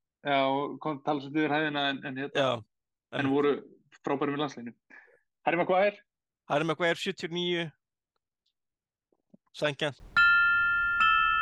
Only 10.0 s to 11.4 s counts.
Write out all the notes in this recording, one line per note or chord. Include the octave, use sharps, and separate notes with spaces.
F6 A6 E7 G7
E6 A6 E7 G7